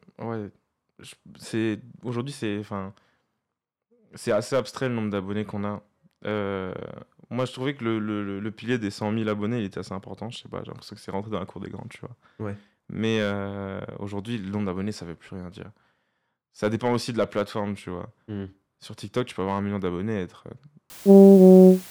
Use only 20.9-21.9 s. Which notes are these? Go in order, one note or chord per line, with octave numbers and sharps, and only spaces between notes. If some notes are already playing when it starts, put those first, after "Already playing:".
G3
F#3